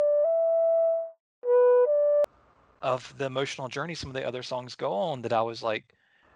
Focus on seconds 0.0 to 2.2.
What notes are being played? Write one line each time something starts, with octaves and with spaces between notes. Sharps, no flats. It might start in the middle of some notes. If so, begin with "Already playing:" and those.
Already playing: D5
E5
B4
D5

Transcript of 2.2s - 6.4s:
of the emotional journey some of the other songs go on that I was like